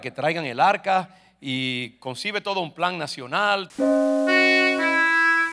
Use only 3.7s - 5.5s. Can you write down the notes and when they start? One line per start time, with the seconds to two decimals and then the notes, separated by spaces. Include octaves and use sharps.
3.78 C#4 C5 D#5
4.27 F#4
4.79 E4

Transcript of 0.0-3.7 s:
que traigan el arca y concibe todo un plan nacional,